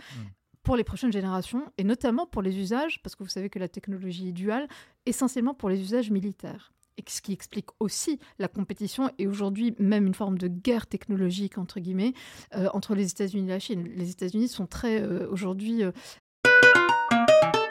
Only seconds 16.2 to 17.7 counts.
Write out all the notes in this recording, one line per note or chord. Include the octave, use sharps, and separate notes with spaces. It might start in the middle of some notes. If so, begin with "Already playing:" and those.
B4
B4
F4
A#5
A#3
D#5
E3
A4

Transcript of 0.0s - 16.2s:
Hmm. Pour les prochaines générations, et notamment pour les usages, parce que vous savez que la technologie est duale, essentiellement pour les usages militaires ce qui explique aussi la compétition et aujourd'hui même une forme de guerre technologique entre guillemets euh, entre les États-Unis et la Chine. Les États-Unis sont très euh, aujourd'hui euh,